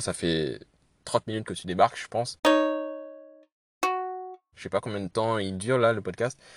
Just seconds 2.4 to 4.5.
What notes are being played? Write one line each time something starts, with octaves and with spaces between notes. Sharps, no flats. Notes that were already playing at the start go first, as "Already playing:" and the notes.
D#4 C#5
F#4